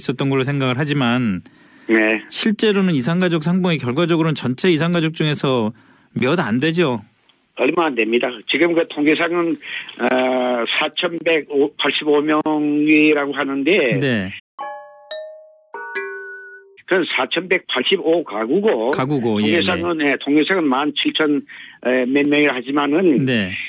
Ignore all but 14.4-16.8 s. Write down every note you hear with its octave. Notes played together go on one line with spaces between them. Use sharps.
D5 G#5 C#6
D#5
G#4 A#4 A#5 F#6
G4 G#6 B6 D7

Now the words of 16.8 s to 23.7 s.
그건 4,185 가구고 가구고 예. 예. 통계상은 네, 통계상은 17,000몇 명이라 하지만은 네.